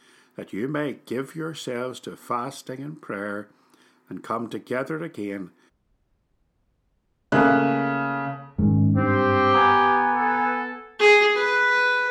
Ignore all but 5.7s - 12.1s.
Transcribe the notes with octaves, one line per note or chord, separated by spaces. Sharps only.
C#3 A3 A#3 F#6
G#2 D#3 G#3 C#4
G2 C4 G4
B3 G#5 A#5 D#6
A4
G#4
B4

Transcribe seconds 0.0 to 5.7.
that you may give yourselves to fasting and prayer and come together again,